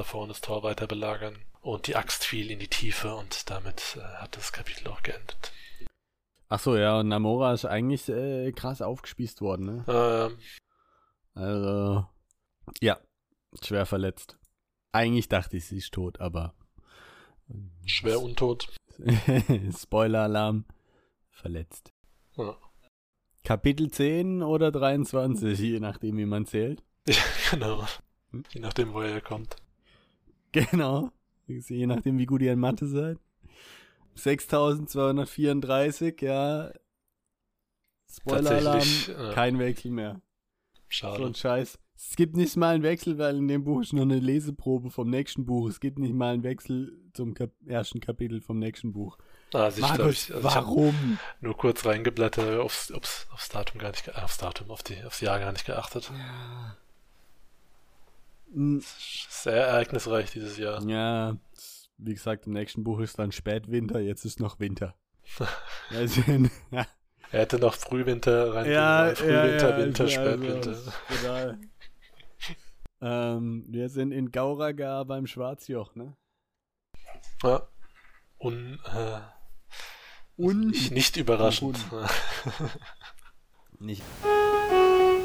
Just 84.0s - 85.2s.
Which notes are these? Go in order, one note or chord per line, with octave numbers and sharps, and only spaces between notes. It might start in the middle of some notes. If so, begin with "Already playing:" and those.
G#4
F#4